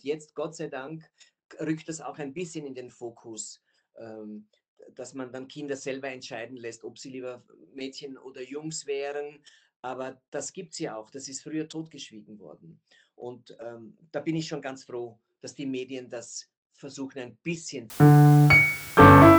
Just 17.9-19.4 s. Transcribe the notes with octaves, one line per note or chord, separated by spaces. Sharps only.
D3
C#7
G1 C#4 A4 D6 G6
E4